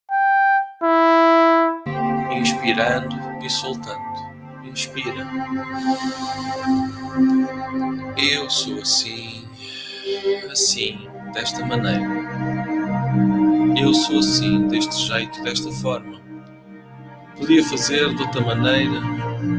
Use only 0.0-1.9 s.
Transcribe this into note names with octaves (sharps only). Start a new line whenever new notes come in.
G5
E4